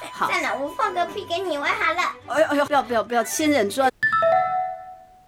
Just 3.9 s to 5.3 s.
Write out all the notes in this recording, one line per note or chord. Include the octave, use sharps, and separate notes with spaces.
A6
E6
E5
F#5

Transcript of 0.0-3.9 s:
好，算了，我放个屁给你玩好了。哎呦哎呦，不要不要不要，先忍住啊！